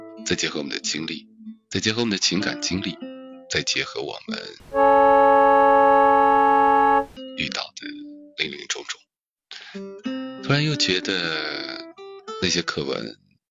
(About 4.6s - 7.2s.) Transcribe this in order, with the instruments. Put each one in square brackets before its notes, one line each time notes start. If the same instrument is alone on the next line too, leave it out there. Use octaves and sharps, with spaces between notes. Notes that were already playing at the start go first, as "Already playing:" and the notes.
[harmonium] C#4 A4 C#5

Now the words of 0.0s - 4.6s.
再结合我们的经历，再结合我们的情感经历，再结合我们